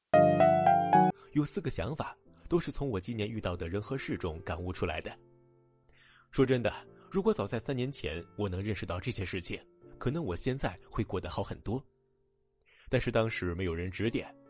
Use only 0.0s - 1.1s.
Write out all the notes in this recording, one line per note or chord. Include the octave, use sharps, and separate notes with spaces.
G2 D3 F3 D#5 F5
E5 F#5
F5 G5
D#3 F#3 F#5 G#5